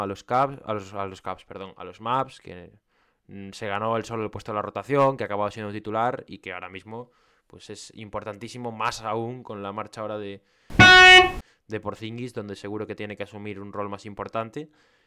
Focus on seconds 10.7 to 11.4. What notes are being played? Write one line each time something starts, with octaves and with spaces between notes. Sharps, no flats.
F#4